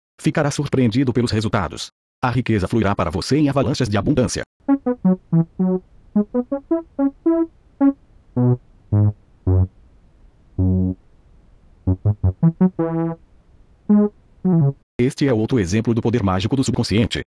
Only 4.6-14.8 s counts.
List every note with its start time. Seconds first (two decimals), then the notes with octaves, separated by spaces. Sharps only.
4.68 C#4
4.86 B3
5.04 F#3
5.32 E3
5.59 F#3
6.15 G#3
6.34 B3
6.52 C#4
6.71 E4
6.99 C#4
7.26 E4
7.81 C#4
8.36 B2
8.92 G#2
9.47 F#2
10.58 F#2
11.87 F#2
12.05 G#2
12.23 F#2
12.43 E3
12.60 F#3
12.79 E3
13.89 G#3
14.44 F#3
14.53 E3
14.61 C#3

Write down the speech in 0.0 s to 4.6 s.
Ficará surpreendido pelos resultados. A riqueza fluirá para você em avalanches de abundância.